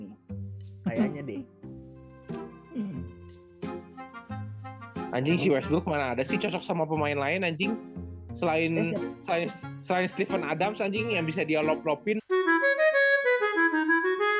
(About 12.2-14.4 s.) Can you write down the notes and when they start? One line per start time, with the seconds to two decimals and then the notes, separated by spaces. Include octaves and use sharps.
12.30 F#4
12.46 E4
12.62 C#5
12.78 D#5
12.93 C#5
13.24 B4
13.40 G#4
13.56 E4
13.71 D#4
13.87 E4
14.03 F#4
14.18 G#4